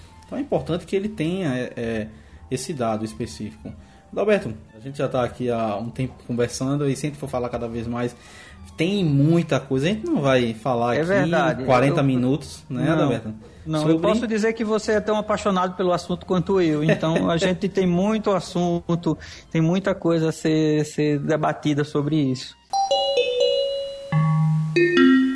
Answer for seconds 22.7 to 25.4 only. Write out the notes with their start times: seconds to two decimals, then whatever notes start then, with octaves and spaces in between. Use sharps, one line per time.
22.73 G5
22.91 C#5
23.17 B4
23.40 C#5
24.12 D#3
24.76 F4
24.97 C4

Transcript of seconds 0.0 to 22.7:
Então é importante que ele tenha é, é esse dado específico. Alberto, a gente já está aqui há um tempo conversando e sempre for falar cada vez mais. Tem muita coisa, a gente não vai falar é aqui verdade. 40 eu, minutos, né, não? Não, Sobre... eu posso dizer que você é tão apaixonado pelo assunto quanto eu, então a gente tem muito assunto, tem muita coisa a ser, ser debatida sobre isso.